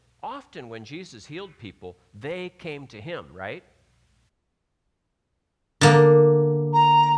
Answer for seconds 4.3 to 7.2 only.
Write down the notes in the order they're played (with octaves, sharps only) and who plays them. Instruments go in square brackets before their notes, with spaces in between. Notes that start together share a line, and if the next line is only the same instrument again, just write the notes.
[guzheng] D3 A#3
[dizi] A#5